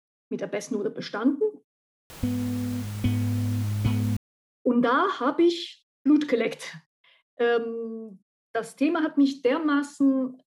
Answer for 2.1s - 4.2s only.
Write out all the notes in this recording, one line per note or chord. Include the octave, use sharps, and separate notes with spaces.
G#2 B3
G#2 B3
G#2 B3